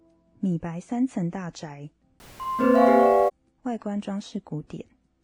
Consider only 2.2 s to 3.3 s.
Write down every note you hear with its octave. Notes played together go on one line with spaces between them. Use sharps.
C6
A#3 C4 B4 C5
E5 F5 G#5 C#6
G4 B4 F5 G#5
D5 F#5 C#6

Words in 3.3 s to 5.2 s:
外观装饰古典，